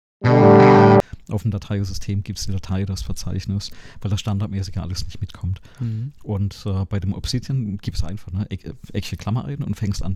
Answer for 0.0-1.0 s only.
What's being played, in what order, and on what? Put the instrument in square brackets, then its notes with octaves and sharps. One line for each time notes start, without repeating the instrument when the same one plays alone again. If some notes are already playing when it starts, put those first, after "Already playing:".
[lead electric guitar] B2 [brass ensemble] D3 G3
[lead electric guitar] A2
B2
A2